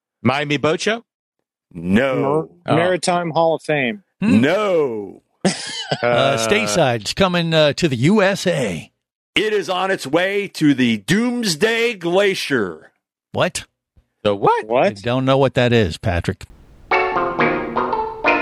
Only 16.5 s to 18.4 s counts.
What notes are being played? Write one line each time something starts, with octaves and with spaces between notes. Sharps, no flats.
F#4 A4 C#5 F5 A5
C3 F3
D#2 B2 D#3 F3 A#3
B2 A#4 C5 A#5
A4
D4 D#4 F4 A#4 B4 E5